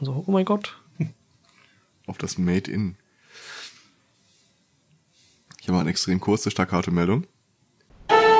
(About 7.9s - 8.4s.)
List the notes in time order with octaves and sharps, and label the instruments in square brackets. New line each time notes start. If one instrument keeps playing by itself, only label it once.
[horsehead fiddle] A4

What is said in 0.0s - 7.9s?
So, oh mein Gott. Auf das Made in. Ich habe eine extrem kurze Staccato-Meldung.